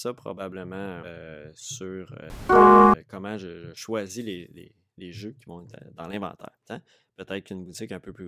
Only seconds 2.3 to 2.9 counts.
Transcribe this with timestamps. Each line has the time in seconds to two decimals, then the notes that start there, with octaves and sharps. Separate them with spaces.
2.49 F#4
2.52 A#3
2.55 G#3